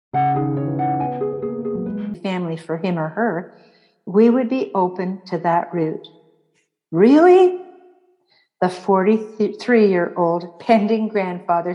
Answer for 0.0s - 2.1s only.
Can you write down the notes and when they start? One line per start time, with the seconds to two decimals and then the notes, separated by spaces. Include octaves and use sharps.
0.13 C#3 F#5
0.35 D#3 G#4
0.56 D#3 C#5
0.67 E3
0.77 D#3 F#5
1.00 B3 G#5
1.21 G#4
1.33 B3
1.42 A#3 G#4
1.65 G#4
1.75 F#3
1.86 G#3 B4